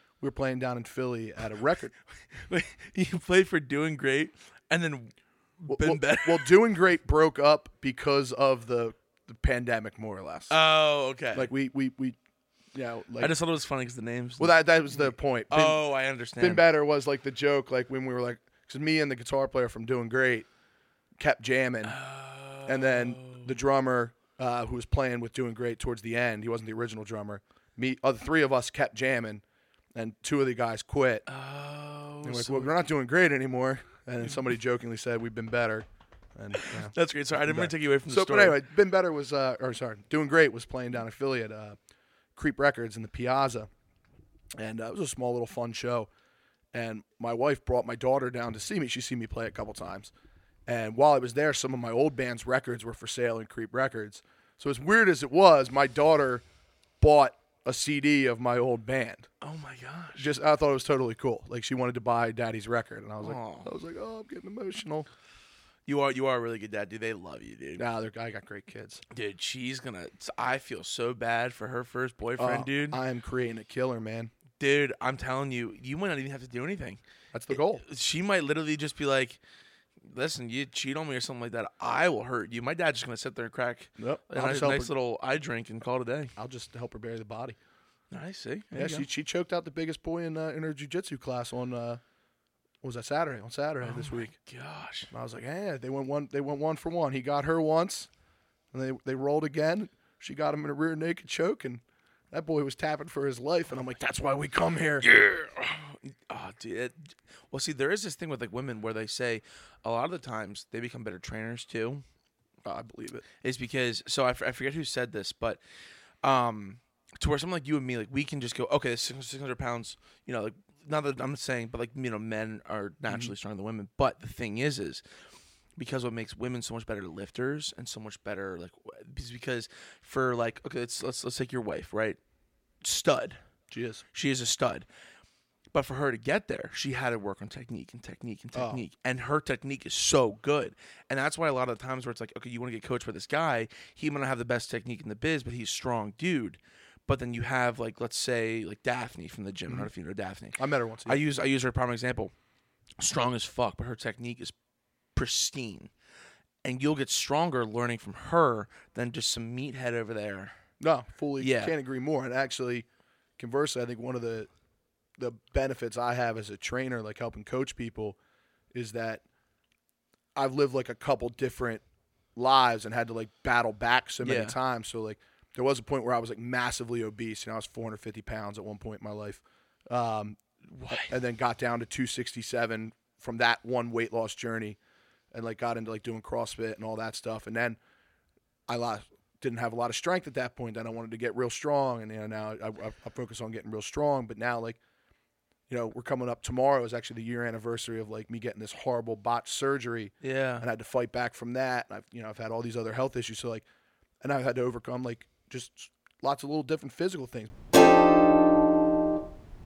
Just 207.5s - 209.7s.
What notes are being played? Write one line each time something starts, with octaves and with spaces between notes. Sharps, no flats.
F3 D4 D#4 G4 A4